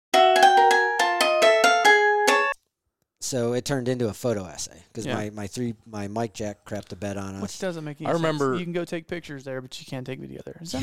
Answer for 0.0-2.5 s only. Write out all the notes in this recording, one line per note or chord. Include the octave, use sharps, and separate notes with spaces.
F#4 E5
G#5
G5
A#4
G#5
F4 A5
D#5
A4 E5
F5
G#4 G#5
C#5 A5